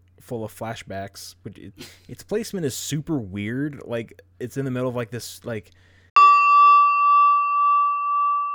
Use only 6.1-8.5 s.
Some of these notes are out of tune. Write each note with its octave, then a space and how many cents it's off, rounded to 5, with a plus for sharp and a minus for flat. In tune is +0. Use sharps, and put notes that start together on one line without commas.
D6 -25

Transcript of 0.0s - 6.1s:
full of flashbacks. Which it, its placement is super weird. Like it's in the middle of like this like